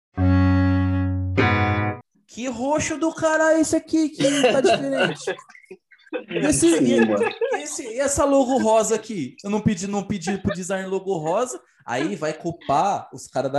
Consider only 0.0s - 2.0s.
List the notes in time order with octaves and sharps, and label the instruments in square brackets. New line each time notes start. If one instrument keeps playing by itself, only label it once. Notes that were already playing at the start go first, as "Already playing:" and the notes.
[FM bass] F#2 [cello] F#3 C#4
[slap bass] G#2 B2 [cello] B3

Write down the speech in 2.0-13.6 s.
que roxo do cara é esse aqui que tá diferente? Esse, mano. esse- e essa logo rosa aqui? Eu não pedi, não pedi pro design logo rosa, aí vai culpar os caras da